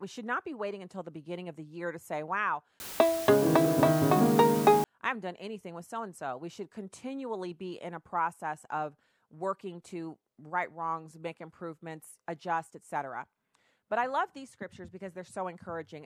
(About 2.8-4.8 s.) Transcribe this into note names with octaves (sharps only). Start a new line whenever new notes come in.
E4
C#3 G#3
E3
D#3
E4
E3
C#3
D#3 E4
C#3
G#3 F#4
A#3
A#4
G#4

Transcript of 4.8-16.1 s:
I haven't done anything with so and so." We should continually be in a process of working to right wrongs, make improvements, adjust, etc. But I love these scriptures because they're so encouraging.